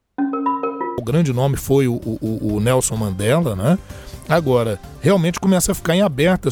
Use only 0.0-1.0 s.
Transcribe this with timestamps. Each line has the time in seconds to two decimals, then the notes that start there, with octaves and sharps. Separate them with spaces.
0.18 C#4
0.33 A#4
0.46 B5
0.63 A#4
0.81 F4